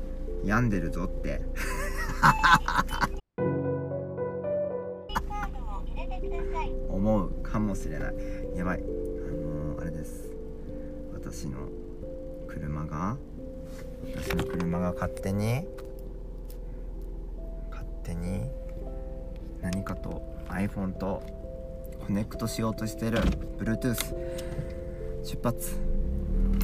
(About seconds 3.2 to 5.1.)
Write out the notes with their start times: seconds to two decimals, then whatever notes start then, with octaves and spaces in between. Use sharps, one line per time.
3.38 F#2 C#3 E3 B4
3.64 B4
3.91 C#5
4.18 B4
4.44 D5
4.64 C#5
4.70 B4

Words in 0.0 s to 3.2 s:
病んでるぞって。